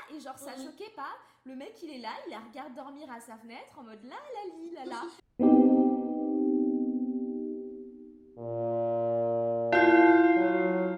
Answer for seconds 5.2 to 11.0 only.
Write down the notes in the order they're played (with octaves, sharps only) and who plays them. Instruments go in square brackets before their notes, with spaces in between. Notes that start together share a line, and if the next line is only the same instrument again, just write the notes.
[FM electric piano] B3 C4 D#4 G4
[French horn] A#2
[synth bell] E4 C7 [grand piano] F4 G6
[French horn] F#3